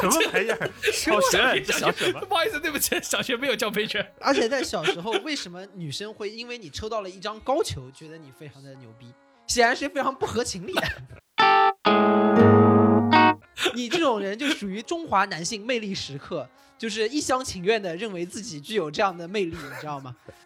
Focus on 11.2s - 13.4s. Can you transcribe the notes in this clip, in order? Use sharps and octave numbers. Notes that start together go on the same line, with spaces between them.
G4 A4
A2 G#3
G#2 A#3
D#4 F#4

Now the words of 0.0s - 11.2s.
什么玩意儿？小学小学什么？不好意思，对不起，小学没有交配权。而且在小时候，为什么女生会因为你抽到了一张高球，觉得你非常的牛逼？显然是非常不合情理的。